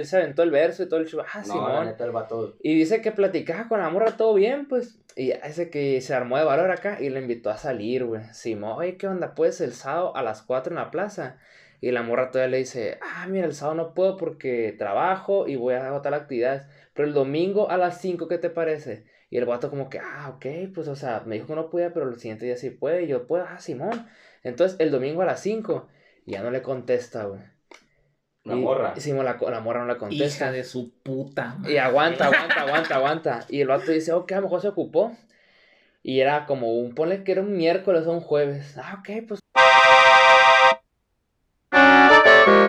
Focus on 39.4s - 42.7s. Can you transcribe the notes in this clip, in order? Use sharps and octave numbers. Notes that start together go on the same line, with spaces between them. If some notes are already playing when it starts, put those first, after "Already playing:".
C5 E5 G5 A#5 D6 D#6
F#3 C#4 D4
D4 D#4 A4 D5
C3 A3 A4 C#5 D5
A#2 F3 G#3 G4 C#6